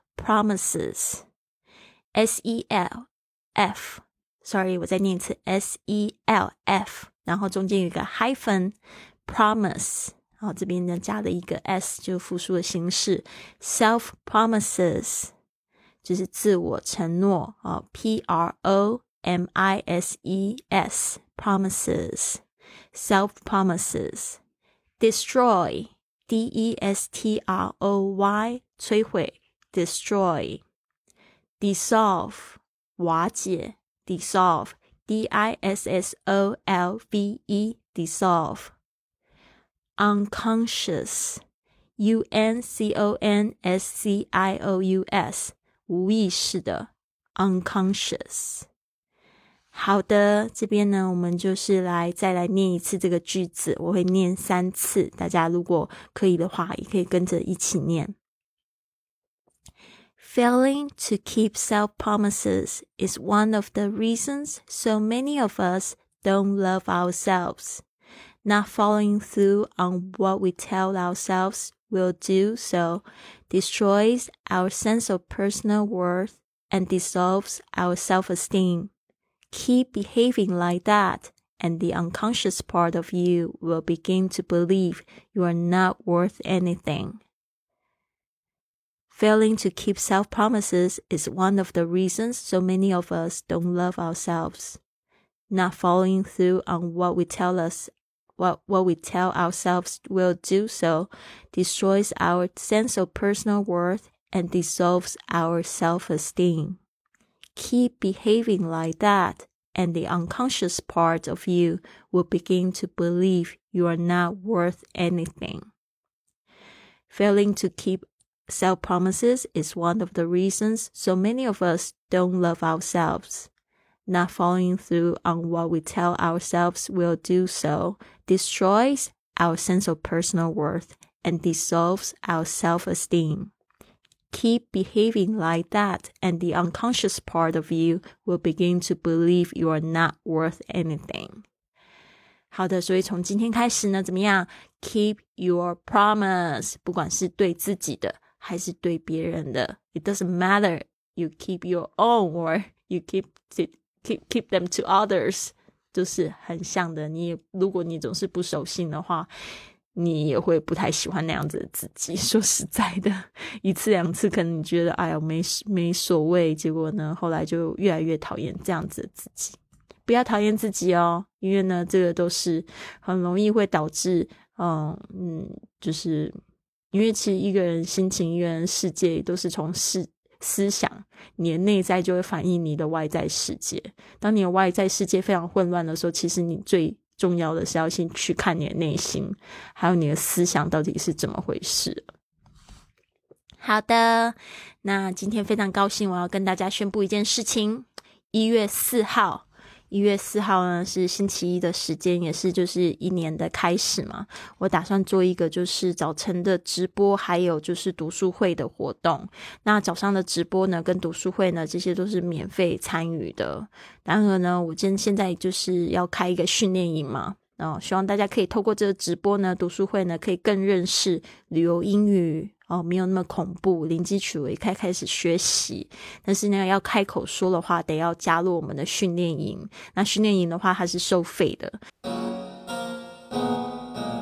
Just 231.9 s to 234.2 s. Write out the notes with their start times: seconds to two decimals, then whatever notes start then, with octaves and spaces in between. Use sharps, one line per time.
232.04 C#2 C#3 F#3 A#3
232.68 F3 A#3 F4 A#4 F5
233.31 A#1 G#2 D#3 G#3 B3
233.95 B1 A#2 G#3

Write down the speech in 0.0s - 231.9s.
promises，s e l f，sorry，我再念一次，s e l f，然后中间有一个 hyphen，promise，然后这边呢加了一个 s，就复数的形式，self promises 就是自我承诺啊，p r o。M I S E S promises self promises destroy D E S T R O Y 摧毁 destroy dissolve 瓦解 dissolve D I S S O L V E dissolve unconscious U N C O N S C I O U S 无意识的 unconscious。好的，这边呢，我们就是来再来念一次这个句子，我会念三次，大家如果可以的话，也可以跟着一起念。Failing to keep self promises is one of the reasons so many of us don't love ourselves. Not following through on what we tell ourselves will do so destroys our sense of personal worth and dissolves our self esteem keep behaving like that, and the unconscious part of you will begin to believe you are not worth anything. Failing to keep self promises is one of the reasons so many of us don't love ourselves. Not following through on what we tell us what, what we tell ourselves will do so destroys our sense of personal worth and dissolves our self esteem keep behaving like that, and the unconscious part of you will begin to believe you are not worth anything. Failing to keep self promises is one of the reasons so many of us don't love ourselves. Not following through on what we tell ourselves we'll do so destroys our sense of personal worth and dissolves our self esteem keep behaving like that, and the unconscious part of you will begin to believe you are not worth anything. 好的，所以从今天开始呢，怎么样？Keep your promise，不管是对自己的还是对别人的，it doesn't matter. You keep your own, or you keep to, keep keep them to others，就是很像的。你如果你总是不守信的话，你也会不太喜欢那样子的自己。说实在的，一次两次可能你觉得哎呀没没所谓，结果呢后来就越来越讨厌这样子的自己。不要讨厌自己哦，因为呢这个都是很容易会导致，嗯嗯，就是因为其实一个人心情、一个人世界都是从思思想，你的内在就会反映你的外在世界。当你的外在世界非常混乱的时候，其实你最重要的是要先去看你的内心，还有你的思想到底是怎么回事。好的，那今天非常高兴，我要跟大家宣布一件事情：一月四号。一月四号呢是星期一的时间，也是就是一年的开始嘛。我打算做一个就是早晨的直播，还有就是读书会的活动。那早上的直播呢，跟读书会呢，这些都是免费参与的。然而呢，我今现在就是要开一个训练营嘛，哦，希望大家可以透过这个直播呢，读书会呢，可以更认识旅游英语。哦，没有那么恐怖，零基础也开开始学习。但是呢，要开口说的话，得要加入我们的训练营。那训练营的话，它是收费的。